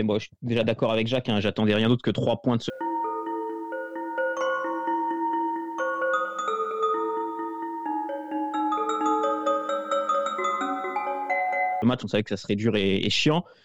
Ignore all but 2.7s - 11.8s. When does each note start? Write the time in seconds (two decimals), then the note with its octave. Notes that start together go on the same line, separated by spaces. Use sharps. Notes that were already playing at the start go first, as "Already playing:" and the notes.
Already playing: C5
2.81 E4
3.04 A4
3.26 E4
3.49 E4
3.72 C5
3.95 E4
4.18 C5
4.37 C#6
4.41 C5 C6
4.64 E4
4.87 E4
5.11 E4
5.33 E4
5.56 E4
5.78 C5 C#6
6.02 C5
6.13 D#6
6.25 C5
6.39 D#6
6.48 A4 E6
6.71 A4
6.83 D#6
6.94 E4
7.17 E4
7.39 E4
7.62 E4
7.86 D#4
8.09 C#5
8.31 D#4
8.54 D#4 E6
8.72 D#6
8.77 A4
8.89 E6
9.01 D#4
9.06 D#6
9.23 C#5 D#6
9.46 C#5 D#6
9.69 C#5 E6
9.91 C#5 E6
10.09 D#6
10.14 C#5
10.26 E6
10.38 F#4
10.44 D#6
10.61 C#4 E6
10.84 F#4
10.96 G#5
11.07 C#5
11.30 C#5 F#5
11.52 C#5 F#5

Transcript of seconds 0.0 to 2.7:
Je suis déjà d'accord avec Jacques, hein, j'attendais rien d'autre que trois points de ce